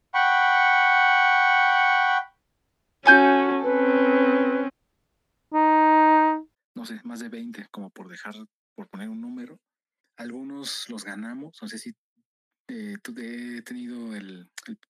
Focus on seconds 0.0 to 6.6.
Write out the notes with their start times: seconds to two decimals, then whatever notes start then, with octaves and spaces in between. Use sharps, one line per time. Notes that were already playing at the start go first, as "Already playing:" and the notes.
0.14 F#5 G5 B5 C#6
3.06 C#4 F#4 A4 G#5 G6
3.63 C4 C#4 B4
5.54 D#4